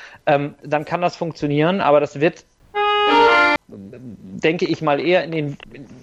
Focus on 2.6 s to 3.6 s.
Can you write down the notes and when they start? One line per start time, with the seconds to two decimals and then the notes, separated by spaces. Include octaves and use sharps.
2.75 G#4
3.10 D4 A#4
3.27 F4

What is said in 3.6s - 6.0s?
denke ich mal, eher in, den,